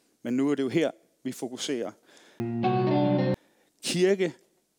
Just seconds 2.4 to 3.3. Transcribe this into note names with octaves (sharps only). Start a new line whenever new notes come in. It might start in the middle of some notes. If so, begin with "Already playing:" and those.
Already playing: A#2
C2 F#4
D#4
D4
F#3
C4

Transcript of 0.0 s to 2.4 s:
men nu er det jo her, vi fokuserer.